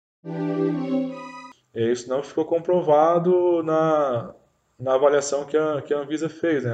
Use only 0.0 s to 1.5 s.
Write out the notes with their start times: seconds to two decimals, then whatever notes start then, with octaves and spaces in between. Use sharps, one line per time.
0.23 E3 D4 G4
0.69 C4 C#5
1.07 B5 D#6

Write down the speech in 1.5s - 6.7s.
é, isso não ficou comprovado na, na avaliação que a, que a Anvisa fez, né?